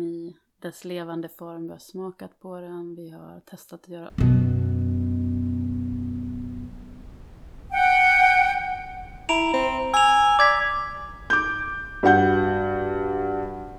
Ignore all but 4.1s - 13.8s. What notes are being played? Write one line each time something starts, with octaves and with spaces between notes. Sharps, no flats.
F#2 B2
F#5 G5
E4 A#5 D7 F7
C4
G#5 E6 F7
D5 D6 G#6 B6
D6 G6
G2 F#4 F#5 G6